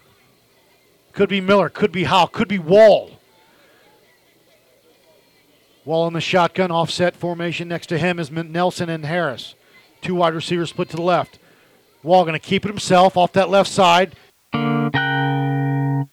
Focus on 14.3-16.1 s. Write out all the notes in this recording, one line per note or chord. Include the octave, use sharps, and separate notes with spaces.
D3 A#3
C#3 A#4 G5 F#6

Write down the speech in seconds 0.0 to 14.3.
Could be Miller, could be Howe, could be Wall. Wall in the shotgun, offset formation. Next to him is Nelson and Harris. Two wide receivers split to the left. Wall going to keep it himself off that left side.